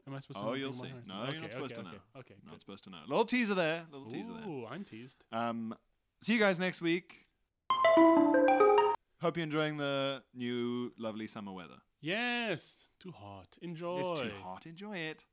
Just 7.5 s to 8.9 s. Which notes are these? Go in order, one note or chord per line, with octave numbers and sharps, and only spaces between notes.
C6
E5
E4
D4
C5
G5
G#4
A#5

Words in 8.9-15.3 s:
Hope you're enjoying the new lovely summer weather. Yes. Too hot. Enjoy. It's too hot. Enjoy it.